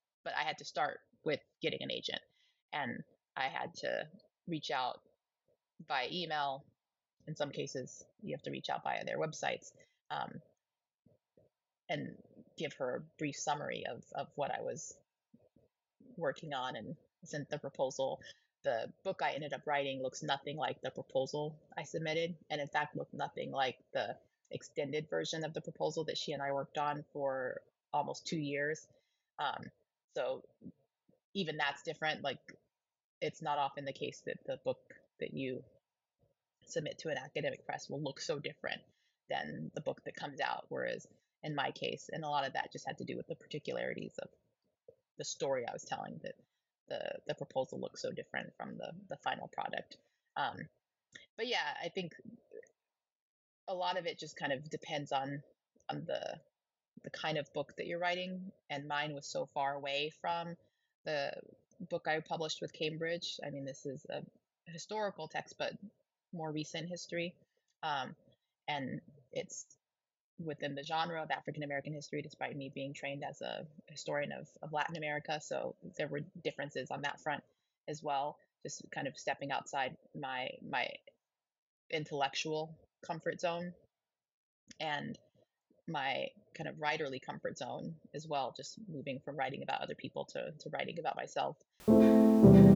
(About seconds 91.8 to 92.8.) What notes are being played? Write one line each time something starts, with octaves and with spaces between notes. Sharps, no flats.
A3 C4 E4
E2 C3 G3